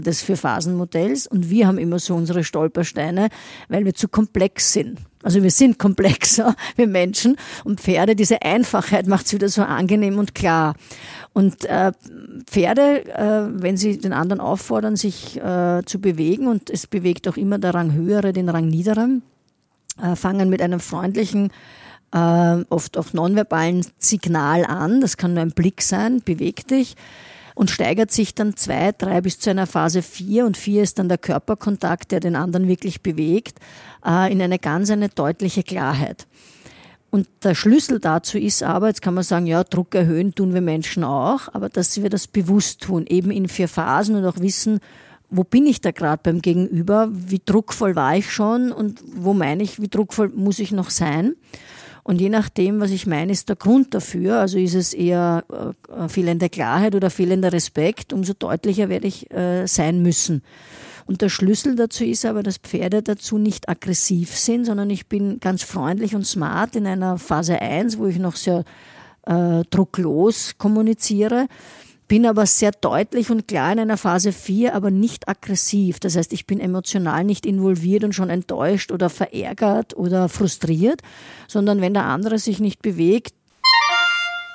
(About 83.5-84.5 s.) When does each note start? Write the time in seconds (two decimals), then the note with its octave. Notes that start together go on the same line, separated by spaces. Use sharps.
83.65 C6
83.73 A#5
83.81 D6
83.90 F5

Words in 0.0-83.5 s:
des Vier-Phasen-Modells und wir haben immer so unsere Stolpersteine, weil wir zu komplex sind. Also wir sind komplexer, wir Menschen. Und Pferde, diese Einfachheit macht es wieder so angenehm und klar. Und äh, Pferde, äh, wenn sie den anderen auffordern, sich äh, zu bewegen, und es bewegt auch immer der Rang höhere den Rang niederen, äh, fangen mit einem freundlichen, äh, oft auch nonverbalen Signal an. Das kann nur ein Blick sein, beweg dich und steigert sich dann zwei, drei bis zu einer Phase vier und vier ist dann der Körperkontakt, der den anderen wirklich bewegt, äh, in eine ganz eine deutliche Klarheit. Und der Schlüssel dazu ist aber, jetzt kann man sagen, ja, Druck erhöhen tun wir Menschen auch, aber dass wir das bewusst tun, eben in vier Phasen und auch wissen, wo bin ich da gerade beim Gegenüber, wie druckvoll war ich schon und wo meine ich, wie druckvoll muss ich noch sein. Und je nachdem, was ich meine, ist der Grund dafür. Also ist es eher äh, fehlende Klarheit oder fehlender Respekt, umso deutlicher werde ich äh, sein müssen. Und der Schlüssel dazu ist aber, dass Pferde dazu nicht aggressiv sind, sondern ich bin ganz freundlich und smart in einer Phase 1, wo ich noch sehr äh, drucklos kommuniziere bin aber sehr deutlich und klar in einer Phase 4, aber nicht aggressiv. Das heißt, ich bin emotional nicht involviert und schon enttäuscht oder verärgert oder frustriert, sondern wenn der andere sich nicht bewegt,